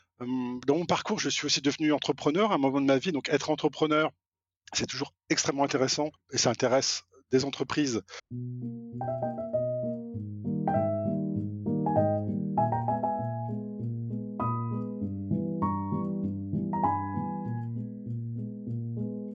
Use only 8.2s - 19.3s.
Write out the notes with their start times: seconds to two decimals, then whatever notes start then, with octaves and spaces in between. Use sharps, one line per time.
8.31 B2
8.62 A#3
8.92 B2
9.01 G5
9.08 E5
9.22 A#3 D#5 G5
9.38 E5
9.53 B2 D#5
9.83 A#3
10.13 G#2
10.44 D#3 G3 A#3
10.67 G5
10.74 G#2 E5
11.04 D#3 G3 A#3
11.35 G#2
11.66 D#3 G3 A#3
11.86 G#5
11.96 G#2 D#5 G5
12.27 D#3 G3 A#3
12.57 A#2 E5 G#5
12.72 G5 A#5
12.88 G#3 B3 E5 G#5
13.03 E5 G#5
13.18 A#2
13.48 G#3 B3
13.79 A#2
14.10 G#3 B3
14.39 A#2 B5 D#6
14.71 G#3 B3
15.01 G2
15.31 E3 G3 B3
15.61 G2 A#5 C#6
15.92 E3 G3 B3
16.23 G2
16.53 E3 G3 B3
16.73 A#5
16.83 G2 G#5 B5
17.14 E3 G3 B3
17.45 A#2
17.75 G#3 B3
18.06 A#2
18.35 G#3 B3
18.66 A#2
18.97 G#3 B3